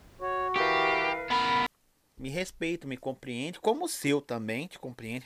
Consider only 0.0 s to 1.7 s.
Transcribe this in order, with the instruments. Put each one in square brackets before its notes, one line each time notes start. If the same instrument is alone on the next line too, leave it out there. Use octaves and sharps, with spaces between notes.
[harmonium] F#4 [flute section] C#5
[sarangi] E3 [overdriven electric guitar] G4 [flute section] A#4 B4 F5
[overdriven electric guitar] B3 A#4 [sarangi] B5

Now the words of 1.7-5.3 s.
me respeita, me compreende, como o seu também, te compreende.